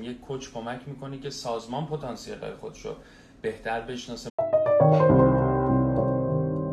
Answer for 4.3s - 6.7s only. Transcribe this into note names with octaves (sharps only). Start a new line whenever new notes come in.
E5
D#5
D5
D#3 C#5
C#5
C5
C2
C5
C3
C2
C2 C#5
D#3